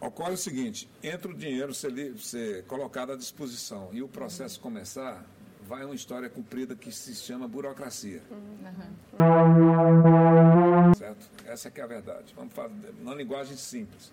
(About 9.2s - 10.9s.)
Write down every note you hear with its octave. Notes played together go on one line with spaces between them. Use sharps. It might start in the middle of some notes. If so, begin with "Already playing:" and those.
Already playing: E3
E3
F3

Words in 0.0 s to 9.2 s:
Ocorre o seguinte, entra o dinheiro ser, ser colocado à disposição e o processo começar, vai uma história cumprida que se chama burocracia. Uhum.